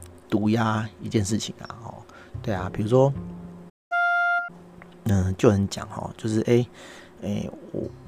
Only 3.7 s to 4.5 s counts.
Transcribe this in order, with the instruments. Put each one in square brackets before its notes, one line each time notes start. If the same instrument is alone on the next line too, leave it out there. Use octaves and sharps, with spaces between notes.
[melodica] F5